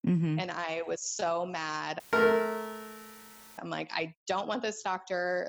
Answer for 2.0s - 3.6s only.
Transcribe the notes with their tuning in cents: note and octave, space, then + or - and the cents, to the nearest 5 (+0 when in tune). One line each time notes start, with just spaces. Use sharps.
A3 -20 A#4 -15